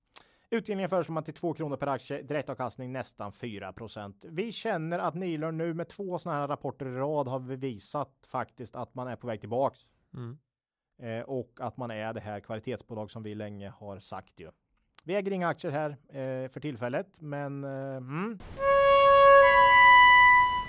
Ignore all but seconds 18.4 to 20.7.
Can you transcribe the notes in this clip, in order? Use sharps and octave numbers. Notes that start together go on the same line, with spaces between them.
C#5
B5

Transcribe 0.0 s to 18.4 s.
utdelningen föreslår man till 2 kronor per aktie, direktavkastning nästan 4% Vi känner att Nilörn nu med två sådana här rapporter i rad har bevisat faktiskt att man är på väg tillbaks. Mm. Eh, och att man är det här kvalitetsbolag som vi länge har sagt ju. Vi äger inga aktier här eh, för tillfället, men eh, mm,